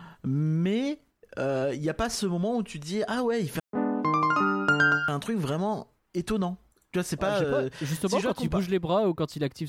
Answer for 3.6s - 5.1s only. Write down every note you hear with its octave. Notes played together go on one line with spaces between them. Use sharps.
G#3 B3 D4
D#3 C6
D6
C6
F6
G3 D4 D#6
D3 F6
G6
F6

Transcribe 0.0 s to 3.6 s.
Mais euh, il y a pas ce moment où tu te dis ah ouais, il fait